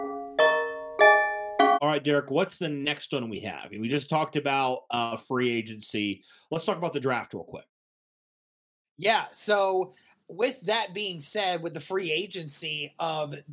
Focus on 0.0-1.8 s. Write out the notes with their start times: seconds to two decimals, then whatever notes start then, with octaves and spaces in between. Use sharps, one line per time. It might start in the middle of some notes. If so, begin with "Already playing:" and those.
Already playing: C#4 G#4 F5
0.39 A#4 D#5 A#5 C#6
0.99 G#4 D#5 G#5
1.59 C#4 G#4 F5 C#6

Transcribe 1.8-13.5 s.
All right, Derek, what's the next one we have? We just talked about uh, free agency. Let's talk about the draft real quick. Yeah. So, with that being said, with the free agency of